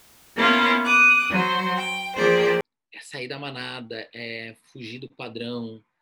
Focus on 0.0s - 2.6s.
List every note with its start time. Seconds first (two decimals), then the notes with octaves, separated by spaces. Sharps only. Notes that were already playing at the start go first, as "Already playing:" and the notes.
0.36 A#3 B3 C#4 E4 F4
0.84 D6 D#6 F#6
1.29 F#3 C5
1.78 G5
2.15 F3 A#3 G4 G#4 C5 D5